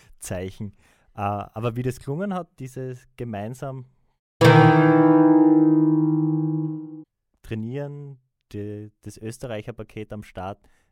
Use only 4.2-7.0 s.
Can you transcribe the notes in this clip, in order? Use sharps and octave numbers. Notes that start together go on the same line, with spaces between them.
D#3 E3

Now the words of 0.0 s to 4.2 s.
Zeichen. Uh, aber wie das gelungen hat, dieses gemeinsam